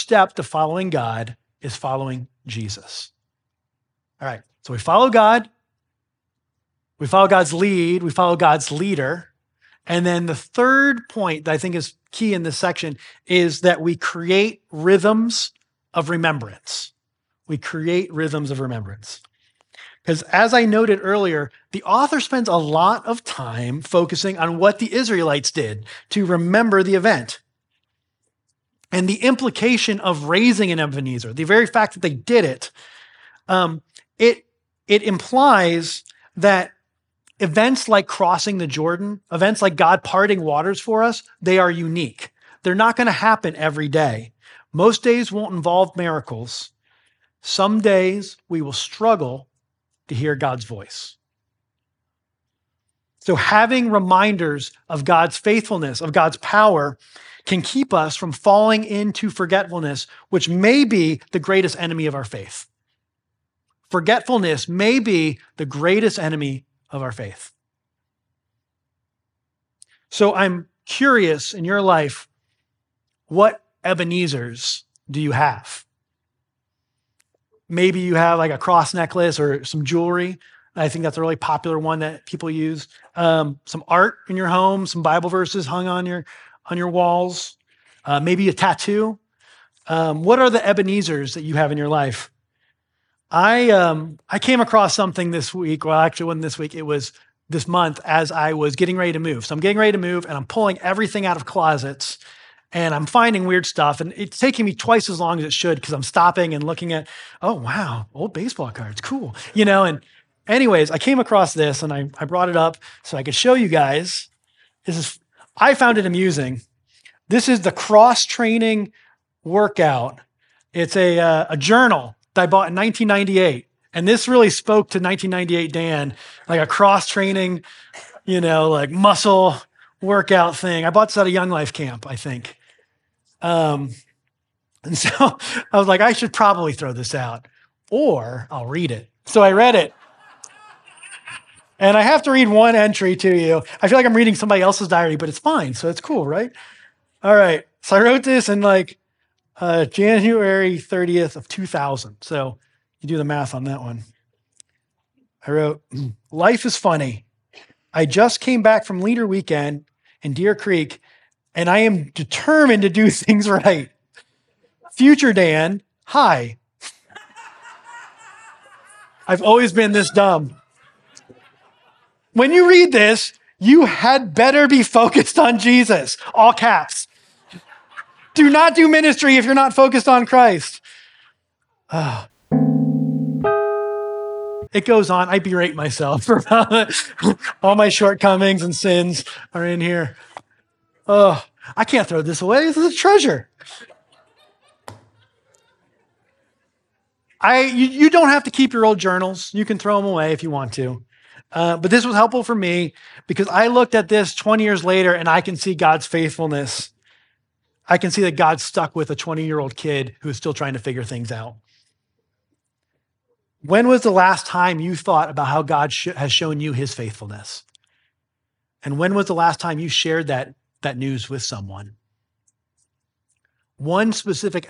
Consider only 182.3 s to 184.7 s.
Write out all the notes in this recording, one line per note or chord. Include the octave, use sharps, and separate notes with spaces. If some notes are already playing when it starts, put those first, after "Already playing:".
D#3 A3 B3 C4
G#4 E5 D#6 G6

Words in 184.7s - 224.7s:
it goes on. I berate myself for all my shortcomings and sins are in here. Oh, I can't throw this away. This is a treasure. I you, you don't have to keep your old journals. You can throw them away if you want to. Uh, but this was helpful for me because I looked at this 20 years later and I can see God's faithfulness. I can see that God stuck with a 20 year old kid who is still trying to figure things out. When was the last time you thought about how God sh- has shown you his faithfulness? And when was the last time you shared that, that news with someone? One specific